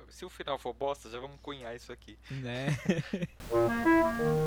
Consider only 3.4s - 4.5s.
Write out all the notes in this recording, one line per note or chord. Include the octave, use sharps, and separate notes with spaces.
A#2
A#3
E4
A#3
D#3